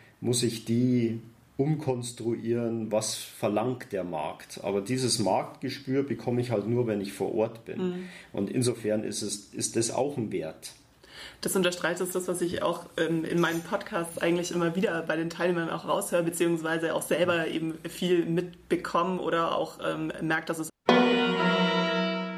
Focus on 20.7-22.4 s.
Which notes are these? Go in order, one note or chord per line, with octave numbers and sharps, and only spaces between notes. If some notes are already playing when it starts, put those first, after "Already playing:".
F#3 B3 A#4 B4
E4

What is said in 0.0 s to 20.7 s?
muss ich die umkonstruieren, was verlangt der Markt. Aber dieses Marktgespür bekomme ich halt nur, wenn ich vor Ort bin. Mhm. Und insofern ist, es, ist das auch ein Wert. Das unterstreicht das, was ich auch ähm, in meinen Podcasts eigentlich immer wieder bei den Teilnehmern auch raushöre, beziehungsweise auch selber eben viel mitbekommen oder auch ähm, merkt, dass es